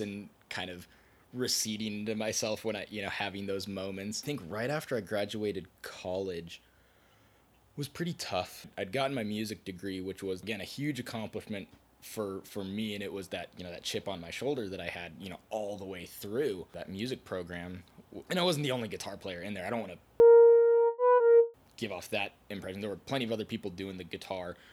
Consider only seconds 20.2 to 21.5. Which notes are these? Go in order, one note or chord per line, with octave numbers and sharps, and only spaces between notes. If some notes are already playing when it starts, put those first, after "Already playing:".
Already playing: A#4
B4
A#4